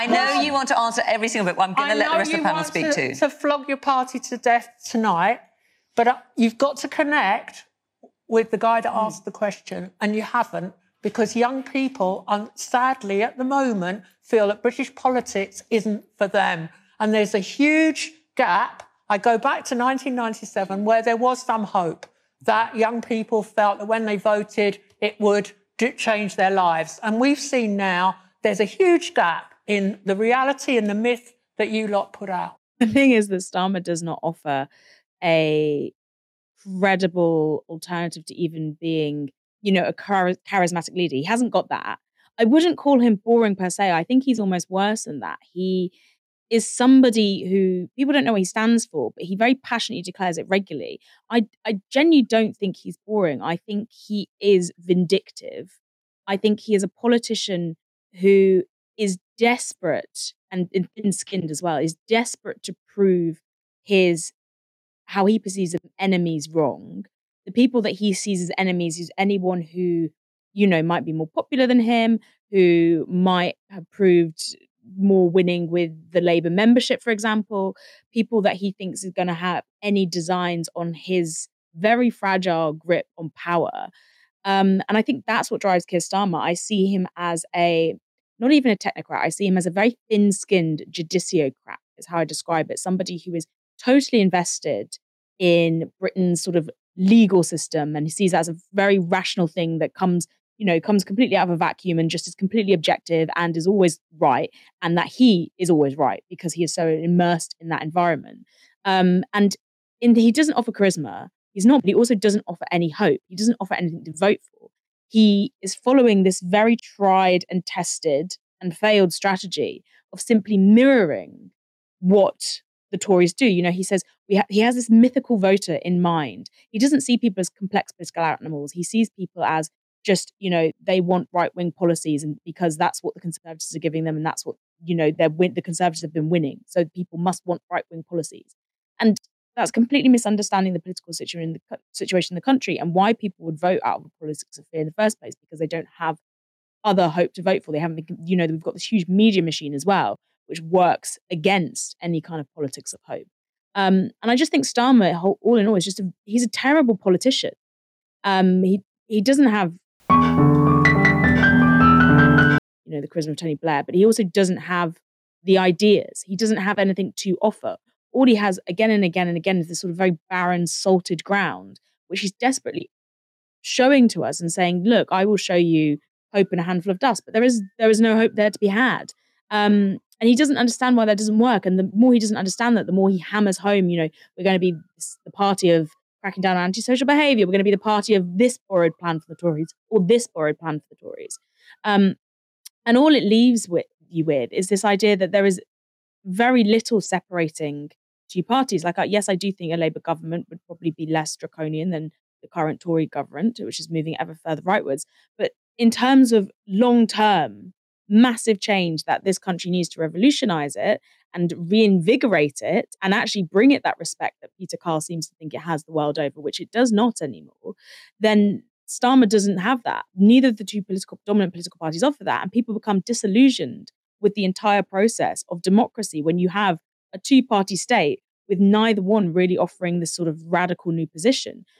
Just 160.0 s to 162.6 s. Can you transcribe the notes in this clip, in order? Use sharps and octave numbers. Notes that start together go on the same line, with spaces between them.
E2 C#6
D3
E2 D6
B6
G3
B6
E1 A6
G6
E2
D6
E1 E6
F#6
D3
G6
F#6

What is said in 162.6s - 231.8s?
you know, the charisma of Tony Blair, but he also doesn't have the ideas. He doesn't have anything to offer. All he has again and again and again is this sort of very barren, salted ground, which he's desperately showing to us and saying, "Look, I will show you hope in a handful of dust." But there is there is no hope there to be had. Um, and he doesn't understand why that doesn't work. And the more he doesn't understand that, the more he hammers home, you know, we're going to be the party of cracking down on antisocial behaviour. We're going to be the party of this borrowed plan for the Tories or this borrowed plan for the Tories. Um, and all it leaves with you with is this idea that there is very little separating two parties. Like, uh, yes, I do think a Labour government would probably be less draconian than the current Tory government, which is moving ever further rightwards. But in terms of long term, massive change that this country needs to revolutionize it and reinvigorate it and actually bring it that respect that Peter Kyle seems to think it has the world over, which it does not anymore, then Starmer doesn't have that. Neither of the two political dominant political parties offer that. And people become disillusioned with the entire process of democracy when you have a two party state with neither one really offering this sort of radical new position.